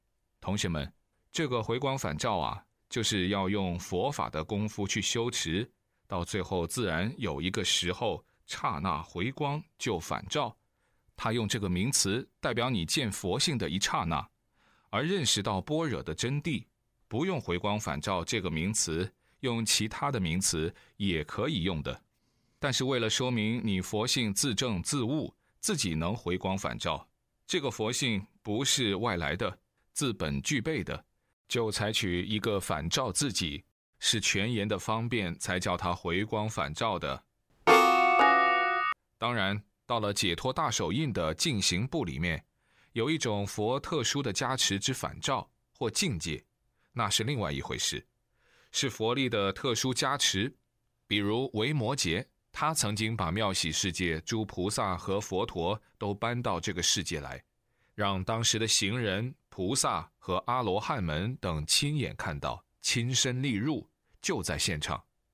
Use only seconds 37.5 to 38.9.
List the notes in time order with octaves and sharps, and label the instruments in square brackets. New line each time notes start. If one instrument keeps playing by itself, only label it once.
[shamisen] C4 A4 A#4 [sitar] F4 F#4 [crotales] D6 D#6 C#7
[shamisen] E3 C#4 [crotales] D#6 F#6 A#6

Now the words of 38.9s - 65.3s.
当然，到了解脱大手印的进行部里面，有一种佛特殊的加持之反照或境界，那是另外一回事，是佛力的特殊加持。比如维摩诘，他曾经把妙喜世界诸菩萨和佛陀都搬到这个世界来，让当时的行人、菩萨和阿罗汉们等亲眼看到，亲身力入，就在现场。